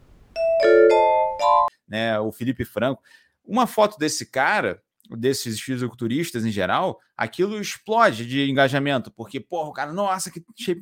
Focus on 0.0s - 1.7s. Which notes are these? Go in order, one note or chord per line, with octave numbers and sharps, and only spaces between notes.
E5
F4 A4 C#5 D5
C5 D#5 A5
D5 F5 A5 B5 C6